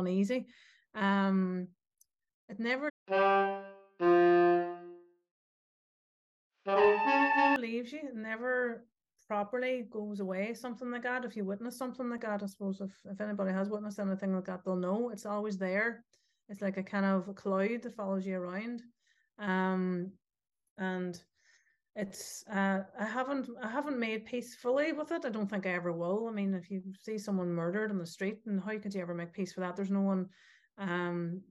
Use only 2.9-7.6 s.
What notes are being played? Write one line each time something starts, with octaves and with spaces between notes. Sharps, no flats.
G3
F3
G3
G#3 B5
A5
C#4
C#4